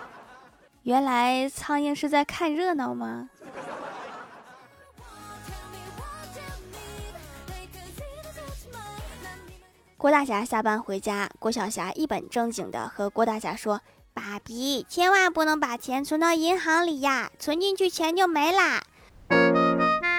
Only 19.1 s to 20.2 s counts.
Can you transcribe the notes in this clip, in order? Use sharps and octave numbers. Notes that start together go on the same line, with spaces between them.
F3 A#3 C#4 A#4 C#5
D#5
D#5
F4